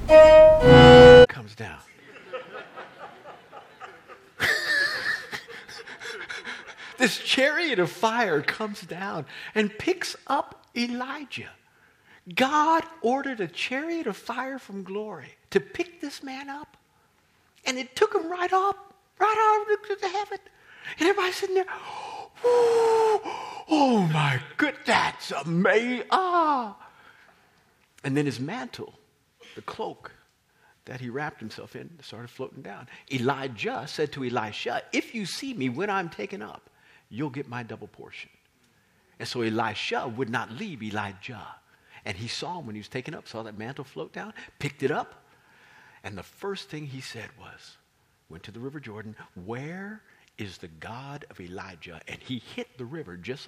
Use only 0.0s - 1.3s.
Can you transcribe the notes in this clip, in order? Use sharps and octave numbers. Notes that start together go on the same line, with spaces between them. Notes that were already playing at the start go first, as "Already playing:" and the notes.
D#4 D#5
D#2 C#3 E3 B3 B4